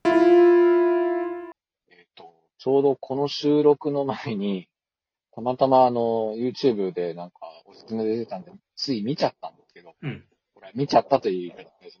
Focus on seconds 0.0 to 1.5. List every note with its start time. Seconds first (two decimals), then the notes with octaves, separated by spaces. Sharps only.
0.05 E4 F4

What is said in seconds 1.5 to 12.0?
えっと、ちょうどこの収録の前に、たまたまあの、YouTube でなんかおすすめで出てたんで、つい見ちゃったんですけど、うん。これ見ちゃったという言い方です。